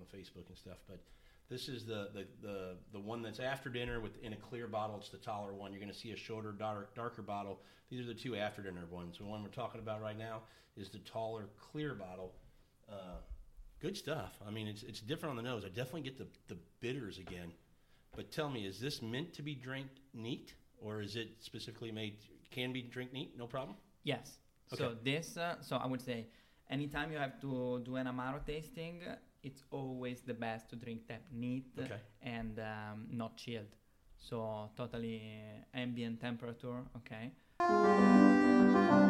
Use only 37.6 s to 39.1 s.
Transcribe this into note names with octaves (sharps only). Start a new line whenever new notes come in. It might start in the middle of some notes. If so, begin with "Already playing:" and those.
Already playing: F4
G#3
G3 G4
B3
D4
D4
B3
G3
G4
G3 F4
C3 D4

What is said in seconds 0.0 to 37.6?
Facebook and stuff. But this is the the the, the one that's after dinner with in a clear bottle. It's the taller one. You're going to see a shorter, dark, darker bottle. These are the two after dinner ones. The one we're talking about right now is the taller, clear bottle. Uh, good stuff. I mean, it's it's different on the nose. I definitely get the the bitters again. But tell me, is this meant to be drank neat, or is it specifically made can be drink neat? No problem. Yes. So this, uh, so I would say, anytime you have to do an amaro tasting, uh, it's always the best to drink that neat Okay. and um, not chilled. So totally ambient temperature, okay,